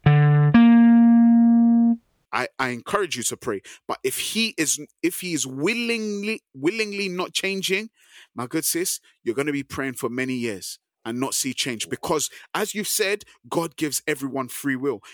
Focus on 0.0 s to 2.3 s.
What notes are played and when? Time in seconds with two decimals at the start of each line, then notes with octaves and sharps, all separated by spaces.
0.06 D3
0.54 A#3